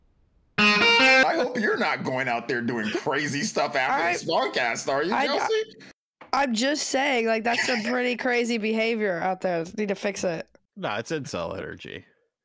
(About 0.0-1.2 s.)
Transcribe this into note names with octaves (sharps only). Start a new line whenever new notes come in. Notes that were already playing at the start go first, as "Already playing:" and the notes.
G#3
A#4
C4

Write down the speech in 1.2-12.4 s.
I hope you're not going out there doing crazy stuff after I- this podcast, are you, I- Josie? I'm just saying, like that's some pretty crazy behavior out there. Need to fix it. No, it's incel energy.